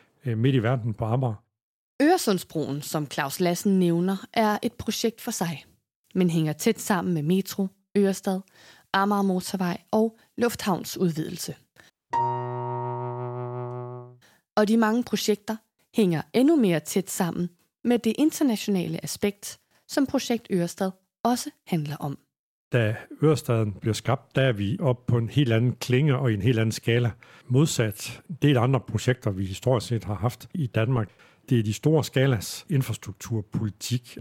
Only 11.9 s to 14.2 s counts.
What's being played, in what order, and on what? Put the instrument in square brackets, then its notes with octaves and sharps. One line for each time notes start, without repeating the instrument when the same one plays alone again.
[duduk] B2 [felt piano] A#5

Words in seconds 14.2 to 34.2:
Og de mange projekter hænger endnu mere tæt sammen med det internationale aspekt, som projekt Ørestad også handler om. Da Ørestaden bliver skabt, der er vi op på en helt anden klinge og i en helt anden skala. Modsat det andre projekter, vi historisk set har haft i Danmark. Det er de store skalas infrastrukturpolitik.